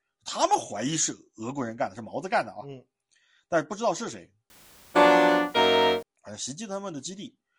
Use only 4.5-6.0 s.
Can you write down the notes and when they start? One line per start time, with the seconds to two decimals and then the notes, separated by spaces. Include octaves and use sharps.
4.95 F3 F#3 B3 D4
5.55 F#2 A#3 D#4 A#4 E5 A#5